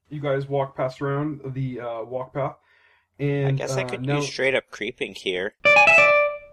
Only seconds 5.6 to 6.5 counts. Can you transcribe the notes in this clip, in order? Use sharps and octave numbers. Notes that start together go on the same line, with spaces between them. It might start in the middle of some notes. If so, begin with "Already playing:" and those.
D5
G#5
E5
D5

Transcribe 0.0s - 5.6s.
You guys walk past around the uh, walk path, And I guess I uh, could now- use straight up creeping here.